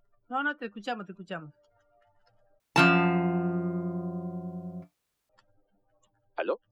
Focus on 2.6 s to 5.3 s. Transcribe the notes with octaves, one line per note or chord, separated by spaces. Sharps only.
F#2 F3 A5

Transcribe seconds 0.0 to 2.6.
No, no, te escuchamos, te escuchamos.